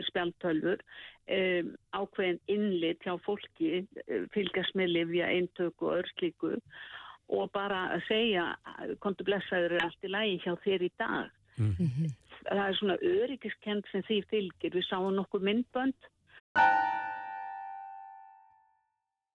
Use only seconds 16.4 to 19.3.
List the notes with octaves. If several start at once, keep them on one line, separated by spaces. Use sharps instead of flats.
G5 A5 A#5 F#6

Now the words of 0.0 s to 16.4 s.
spjaltölfur um, ákveðin innlit hjá fólki uh, fylgjast með livja, eintöku og örslíku og bara að segja kontu blessaður er allt í lægi hjá þér í dag? Mm. -hmm. það er svona öryggiskend sem því fylgir. Við sáum nokkur myndbönd